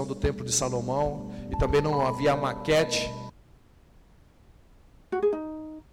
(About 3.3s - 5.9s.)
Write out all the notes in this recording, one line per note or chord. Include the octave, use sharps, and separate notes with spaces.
F#4
G#4
D#4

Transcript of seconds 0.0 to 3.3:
do templo de Salomão e também não havia a maquete